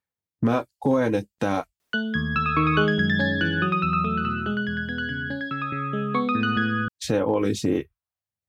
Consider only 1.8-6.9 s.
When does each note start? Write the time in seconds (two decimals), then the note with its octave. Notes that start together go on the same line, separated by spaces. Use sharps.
1.93 A3 F#6
2.14 D#2 G#6
2.36 D#2 E6
2.46 D#6
2.57 D#3 C#6
2.67 D#6
2.77 G#3 F#6
2.88 G#6
2.98 F#2 G#6
3.10 A6
3.19 C#4 G#6
3.41 E3 F#6
3.62 F#3 D#6
3.72 D#6
3.82 E2 E6
3.93 E6
4.04 A3 D#6
4.17 F#6
4.24 B2 E6
4.46 G#3 F#6
4.57 F#6
4.67 E2 G#6
4.77 G#6
4.89 B3 G#6
4.98 F#6
5.09 C#3 G#6
5.30 C#4 G#6
5.41 G#6
5.51 C#3 E6
5.62 D#6
5.72 C#3
5.93 G#3
6.14 B3 C#6
6.29 D#6
6.35 A2
6.43 F#6
6.57 A2 G#6